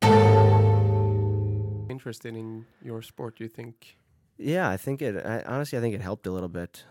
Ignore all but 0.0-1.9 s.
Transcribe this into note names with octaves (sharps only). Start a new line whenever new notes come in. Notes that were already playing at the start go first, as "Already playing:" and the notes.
D#2 G#2 A4